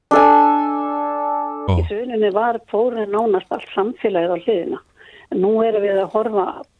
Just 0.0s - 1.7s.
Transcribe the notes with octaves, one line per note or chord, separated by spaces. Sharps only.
D4 A4 G#5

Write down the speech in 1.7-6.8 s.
Í söguninni var fórun nánast allt samfélagið á hliðina. Nú erum við að horfa